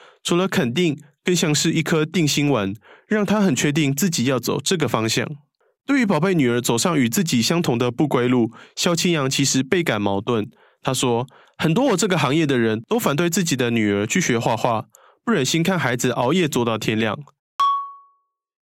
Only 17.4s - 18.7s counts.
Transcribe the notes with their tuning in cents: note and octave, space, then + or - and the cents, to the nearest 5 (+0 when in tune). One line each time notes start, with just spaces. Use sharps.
C#6 +15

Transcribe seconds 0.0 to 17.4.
除了肯定，更像是一颗定心丸，让他很确定自己要走这个方向。对于宝贝女儿走上与自己相同的不归路，萧青阳其实倍感矛盾。他说：“很多我这个行业的人都反对自己的女儿去学画画，不忍心看孩子熬夜做到天亮。